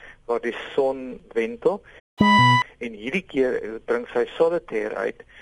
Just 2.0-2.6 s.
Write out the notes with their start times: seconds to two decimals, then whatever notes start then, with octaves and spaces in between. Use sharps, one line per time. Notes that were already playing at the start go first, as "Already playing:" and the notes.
2.20 G#3 B5
2.38 B2